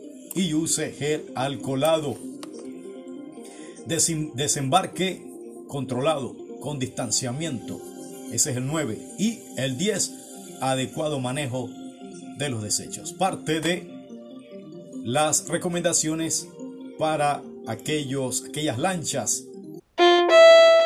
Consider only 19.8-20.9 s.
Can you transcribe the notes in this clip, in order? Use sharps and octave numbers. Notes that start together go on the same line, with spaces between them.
F4
E5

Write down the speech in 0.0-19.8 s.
y use gel alcoholado. desembarque controlado con distanciamiento. Ese es el 9. Y el 10, adecuado manejo de los desechos. Parte de las recomendaciones para aquellos, aquellas lanchas